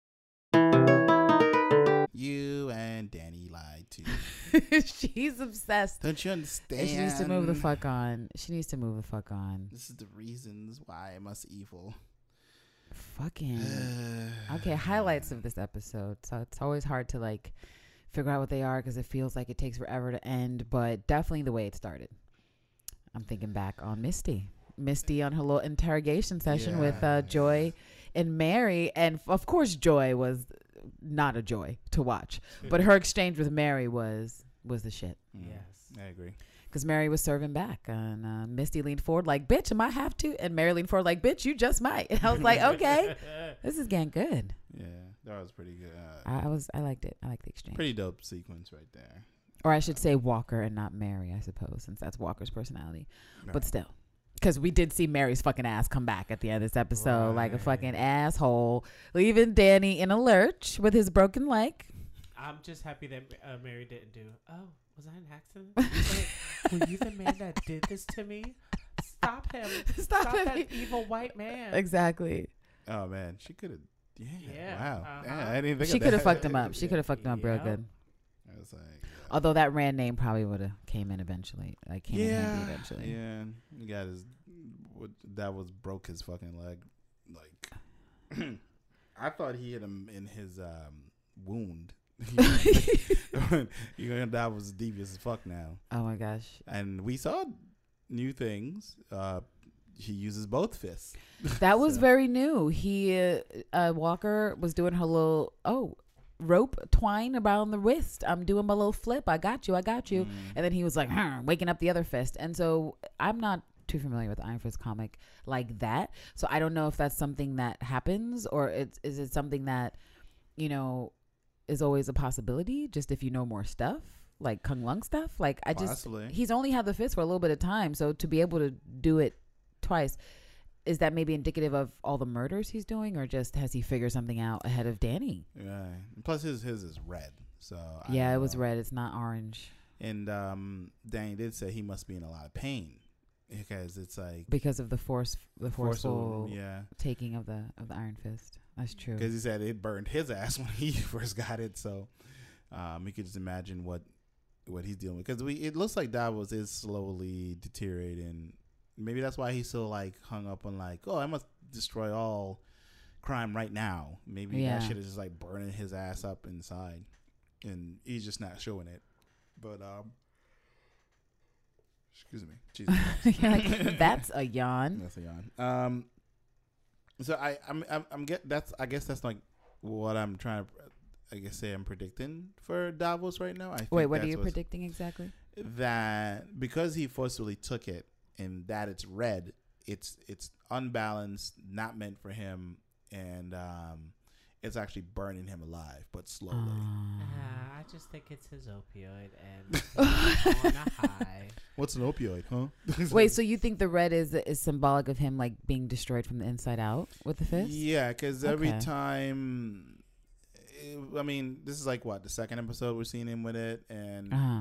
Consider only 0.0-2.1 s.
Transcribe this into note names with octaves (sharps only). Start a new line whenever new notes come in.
E3
C3
C#5
E4
D#4
A#4
B4
D3
G4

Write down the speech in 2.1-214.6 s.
You and Danny lied too. She's obsessed. Don't you And understand? she needs to move the fuck on. She needs to move the fuck on. This is the reasons why I'm us evil. Fucking. Okay, highlights of this episode. So it's always hard to like figure out what they are because it feels like it takes forever to end, but definitely the way it started. I'm thinking back on Misty. Misty on her little interrogation session with uh, Joy and Mary. And f- of course, Joy was not a joy to watch, but her exchange with Mary was was the shit. Mm, Yes. I agree. Because Mary was serving back, and uh, Misty leaned forward like, "Bitch, am I have to?" And Mary leaned forward like, "Bitch, you just might." And I was like, "Okay, this is getting good." Yeah, that was pretty good. Uh, I, I was, I liked it. I liked the exchange. pretty dope sequence right there. or I should say Walker and not Mary, I suppose, since that's Walker's personality. But still, because we did see Mary's fucking ass come back at the end of this episode, like a fucking asshole, leaving Danny in a lurch with his broken leg. I'm just happy that uh, Mary didn't do. Oh, was I an accident? Were you the man that did this to me? Stop him! Stop Stop, him. that evil white man! Exactly. Oh man, she could have. Yeah, Yeah, Wow. uh-huh. Yeah, I didn't think She could have fucked him up. She could have fucked him up real good. I was like, Although that Rand name probably would have came in eventually. Like came in yeah, handy eventually. yeah. He got his. What that was broke his fucking leg. Like, I thought he hit him in his um, wound. you know that was devious as fuck now. Oh my gosh. And we saw new things. Uh, he uses both fists. That was So- very new. He uh, uh, Walker was doing her little oh rope twine around the wrist. I'm doing my little flip. I got you. I got you. Mm. And then he was like waking up the other fist. And so I'm not too familiar with Iron Fist comic like that. So I don't know if that's something that happens or it's is it something that you know is always a possibility. Just if you know more stuff. Like Kunlun stuff, like I just Possibly. he's only had the fist for a little bit of time, so to be able to do it twice, is that maybe indicative of all the murders he's doing, or just has he figured something out ahead of Danny? Yeah. Plus his his is red. So I yeah, it was know. red. It's not orange. And um, Danny did say he must be in a lot of pain. because it's like because of the force, the forceful yeah. taking of the of the Iron Fist. That's true. Because he said it burned his ass when he first got it, so um, you could just imagine what what he's dealing with. Because we, it looks like Davos is slowly deteriorating. Maybe that's why he's so like hung up on like, oh, I must destroy all crime right now. Maybe Yeah. that shit is just like burning his ass up inside, and he's just not showing it. But um, excuse me, Jesus like, that's a yawn. That's a yawn. Um, so I, I'm, I'm, I'm get that's. I guess that's like what I'm trying to. I guess say I'm predicting for Davos right now. I think Wait, what are you predicting exactly? That because he forcefully took it and that it's red, it's it's unbalanced, not meant for him, and um, it's actually burning him alive, but slowly. Um, Uh, I just think it's his opioid and on a high. What's an opioid, huh? Wait, so you think the red is is symbolic of him like being destroyed from the inside out with the fist? Yeah, because every Okay. time, eh, I mean, this is like what the second episode we're seeing him with it, and Uh-huh.